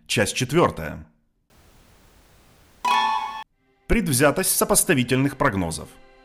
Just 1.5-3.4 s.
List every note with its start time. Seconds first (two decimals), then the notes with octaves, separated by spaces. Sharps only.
2.85 B5
2.88 G#5
2.91 C#6
2.94 A5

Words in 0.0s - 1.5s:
Часть 4.